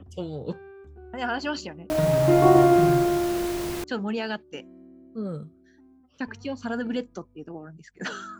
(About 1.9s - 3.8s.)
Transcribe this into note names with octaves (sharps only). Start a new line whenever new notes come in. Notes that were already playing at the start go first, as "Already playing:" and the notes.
Already playing: D#4
D#3
C#3
C3
C#3
F4
F#4
F4
D#3
C#3